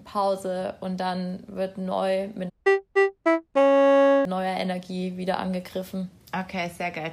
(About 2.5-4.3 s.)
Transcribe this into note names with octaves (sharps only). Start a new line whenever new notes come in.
G4
G4
E4
C#4